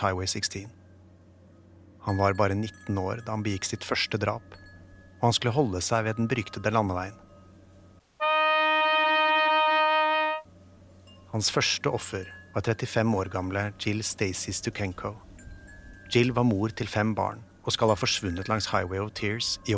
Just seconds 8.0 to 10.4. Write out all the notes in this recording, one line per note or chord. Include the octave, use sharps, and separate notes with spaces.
D#5 A#5